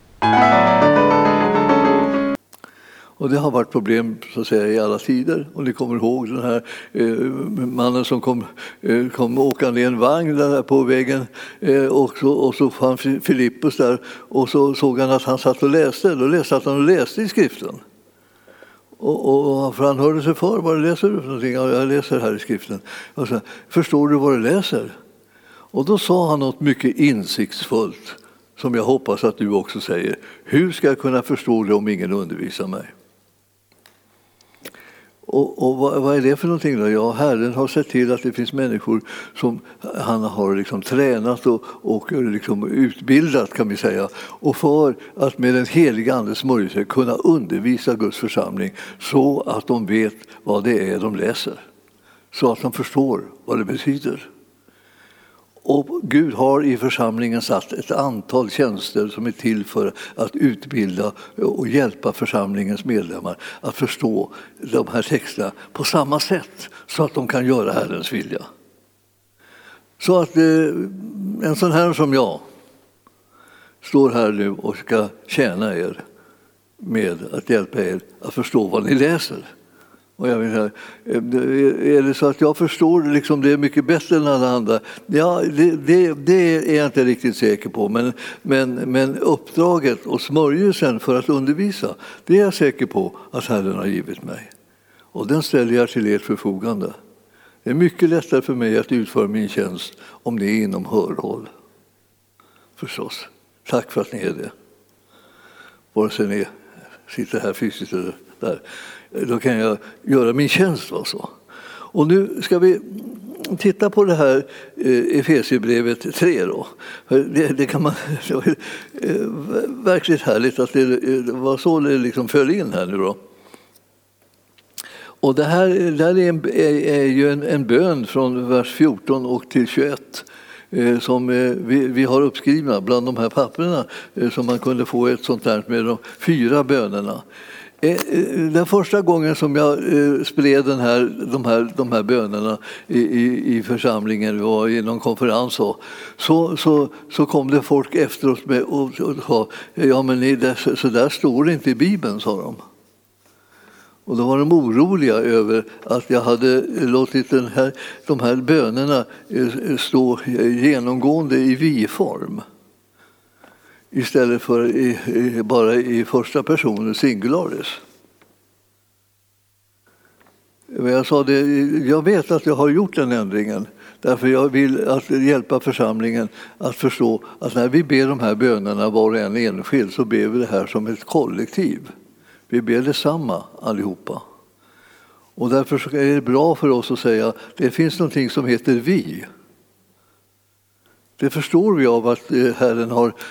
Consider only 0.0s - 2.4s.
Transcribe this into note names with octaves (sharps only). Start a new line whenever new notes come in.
A2 G#5
F#5
B3 E5
F#3 D5
F#3 D5
D3 D5
G#3 B4
D3 A4
G#3 G#4
F#3 G#4
D3 A4
C#4 A4
C#4 G#4
G#3
C#4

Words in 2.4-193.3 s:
Och det har varit problem så att säga, i alla tider. Och ni kommer ihåg den här eh, mannen som kom, eh, kom åkande i en vagn där på vägen eh, och, så, och så fann Filippus där och så såg han att han satt och läste. Då läste han att han läste i skriften. Och, och, för han hörde sig för. Vad läser du för någonting? Ja, jag läser här i skriften. Och Förstår du vad du läser? Och då sa han något mycket insiktsfullt som jag hoppas att du också säger. Hur ska jag kunna förstå det om ingen undervisar mig? Och, och vad, vad, är det för någonting? Då? Ja, Herren har sett till att det finns människor som han har liksom tränat och, och liksom utbildat kan vi säga. Och för att med den heliga Andes smörjelse kunna undervisa Guds församling så att de vet vad det är de läser. Så att de förstår vad det betyder. Och Gud har i församlingen satt ett antal tjänster som är till för att utbilda och hjälpa församlingens medlemmar att förstå de här texterna på samma sätt så att de kan göra Herrens vilja. Så att eh, en sån här som jag står här nu och ska tjäna er med att hjälpa er att förstå vad ni läser. Och jag menar, eh, är det så att jag förstår liksom det mycket bättre än alla andra? Ja, det, det, det, är jag inte riktigt säker på. Men, men, men uppdraget och smörjelsen för att undervisa, det är jag säker på att Herren har givit mig. Och den ställer jag till ert förfogande. Det är mycket lättare för mig att utföra min tjänst om det är inom hörhåll. Förstås. Tack för att ni är det. Vare sig ni sitter här fysiskt eller där. Då kan jag göra min tjänst. Alltså. Och nu ska vi titta på det här eh, Efesierbrevet 3. Då. Det, det, kan man, det var eh, verkligt härligt att det, eh, det var så det liksom föll in här nu. Då. Och det här, det här är, en, är, är ju en, en bön från vers 14 och till 21 som vi, vi, har uppskrivna bland de här papperna som man kunde få ett sånt här med de fyra bönerna. Eh, eh, den första gången som jag eh, spred den här, de, här, de här bönerna i, i, i församlingen, vi var i någon konferens, så, så, så kom det folk efteråt med och, sa ja men det, så där står det inte i Bibeln, sa de. Och då var de oroliga över att jag hade låtit den här, de här bönerna stå genomgående i vi-form istället för i, i, bara i första personen singularis. Jag, sa det, jag vet att jag har gjort den ändringen därför jag vill att hjälpa församlingen att förstå att när vi ber de här bönerna var och en enskild så ber vi det här som ett kollektiv. Vi ber detsamma allihopa. Och därför är det bra för oss att säga att det finns någonting som heter vi. Det förstår vi av att eh, Herren har